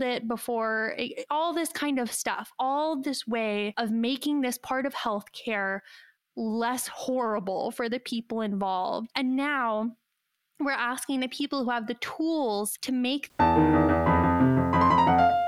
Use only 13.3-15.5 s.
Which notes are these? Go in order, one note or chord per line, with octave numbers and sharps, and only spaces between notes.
E2 A5
D#3
E2
E2
F2 B5
F2
C3
F2
F2 B5
C6
F2 B5
A#5
F2 F#5
F5
F5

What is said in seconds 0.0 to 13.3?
it before all this kind of stuff, all this way of making this part of healthcare less horrible for the people involved. And now we're asking the people who have the tools to make